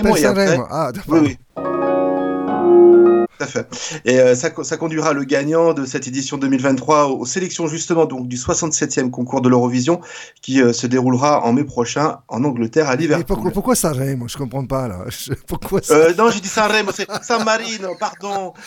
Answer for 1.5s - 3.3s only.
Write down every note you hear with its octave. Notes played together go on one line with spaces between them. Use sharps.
F#2 D#3 F#3 D#5
C#5
D#5
F#5 G#5
G#5
A#2 F3 G#3 F#5
F5
D#5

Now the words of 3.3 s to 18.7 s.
Tout à fait. Et euh, ça, ça, conduira le gagnant de cette édition 2023 aux, sélections justement donc du 67e concours de l'Eurovision qui euh, se déroulera en mai prochain en Angleterre à Liverpool. Pourquoi, pourquoi Sanremo Je comprends pas là. pourquoi euh, Non, j'ai dit Sanremo, c'est San Marino, pardon.